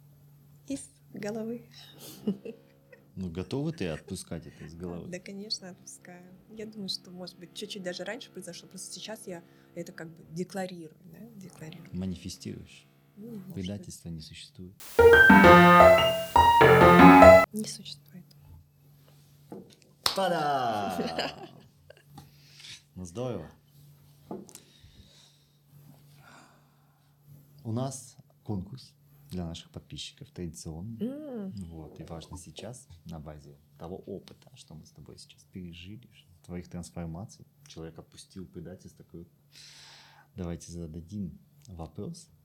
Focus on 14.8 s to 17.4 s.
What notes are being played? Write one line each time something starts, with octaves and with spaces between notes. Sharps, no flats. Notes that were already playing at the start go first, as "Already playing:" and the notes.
A#4
G6
G2
F3
E5
F7
A#5
F1
F3
F#2
E5